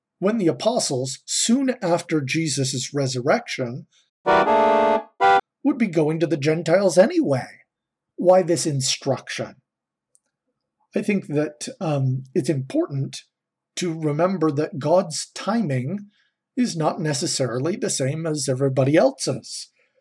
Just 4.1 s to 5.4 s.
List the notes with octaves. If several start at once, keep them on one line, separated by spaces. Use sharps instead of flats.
E3 G3 F#4 A#4 B4 D5
A3 A#3 D4 G#4
G4 B4 F5 B5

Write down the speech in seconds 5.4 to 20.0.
would be going to the Gentiles anyway. Why this instruction? I think that um, it's important to remember that God's timing is not necessarily the same as everybody else's.